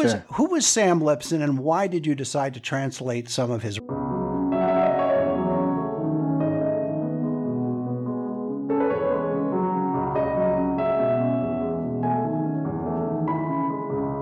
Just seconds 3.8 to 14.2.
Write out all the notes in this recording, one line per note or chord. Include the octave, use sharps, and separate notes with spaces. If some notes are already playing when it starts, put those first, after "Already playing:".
Already playing: B3
C#2
F#3
C#3
F#3 E5
F#5
C#3 E5
D#5
C#4
C#5
E2 C#5
F#3
C#3
A3
D#3
C#4
G#2 D#5
A3
D#3
B3
G#3
B2
B2
B3
G#3
G#3
C#3
C#4 A4
B4
E2 C#5
G#3
C#3
F#3
C#3
C#2
C#2 D#5
F#3
C#3
G#3 E5
B2
C#4
E2
G#3
B2
A3 G#5
D#3
C#4
E2
A3
D#3
E3 B5
C#3
G#3
C#2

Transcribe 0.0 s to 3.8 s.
was who was Sam Liptzin, and why did you decide to translate some of his